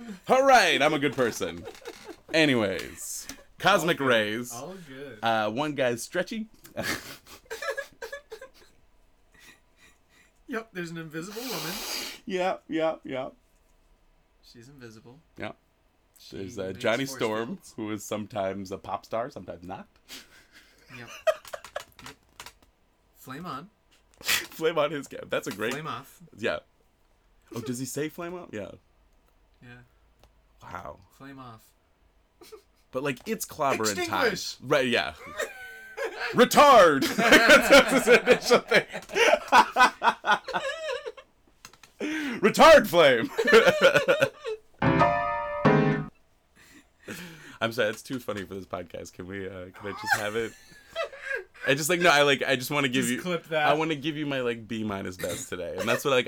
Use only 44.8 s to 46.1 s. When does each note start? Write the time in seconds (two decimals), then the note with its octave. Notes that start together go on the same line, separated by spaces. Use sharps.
44.82 D#2 C3 E3
44.99 D5 F5 A#5 B5 D#6
45.65 D3 D#3 G#3 A3 B3 C4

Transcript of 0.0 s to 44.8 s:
All right, I'm a good person. Anyways, cosmic rays. All good. Uh, one guy's stretchy. yep, there's an invisible woman. yeah, yeah, yeah. She's invisible. Yeah. She There's uh, Johnny Storm, fields. who is sometimes a pop star, sometimes not. Yep. Yep. Flame on. Flame on his cap. That's a great. Flame off. Yeah. Oh, does he say flame off? Yeah. Yeah. Wow. Flame off. But like it's clobber in time. Right? Yeah. Retard. That's his initial thing. Retard flame.